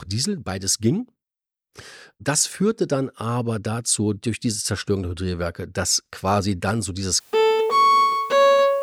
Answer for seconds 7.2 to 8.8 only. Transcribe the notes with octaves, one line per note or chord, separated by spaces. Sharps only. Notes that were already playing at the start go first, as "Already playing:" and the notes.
A4
C#6
C#5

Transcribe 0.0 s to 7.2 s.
Diesel, beides ging. Das führte dann aber dazu, durch diese Zerstörung der Hydrierwerke, dass quasi dann so dieses